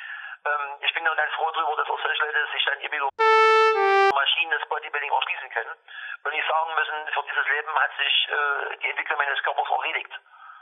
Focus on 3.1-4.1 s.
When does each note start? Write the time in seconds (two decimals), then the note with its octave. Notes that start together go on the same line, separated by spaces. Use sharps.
3.20 A4
3.76 G4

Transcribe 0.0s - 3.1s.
Ähm, ich bin dann ganz froh darüber, dass auch solche Leute sich dann eben über